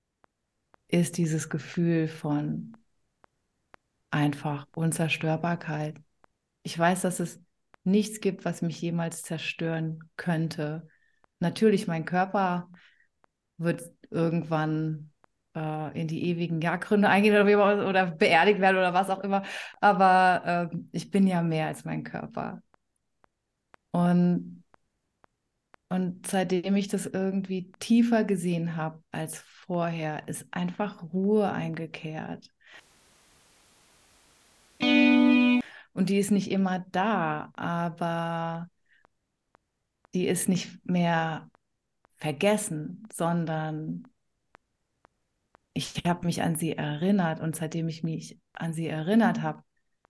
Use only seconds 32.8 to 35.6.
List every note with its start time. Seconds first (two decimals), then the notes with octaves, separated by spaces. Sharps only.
34.82 B3 D4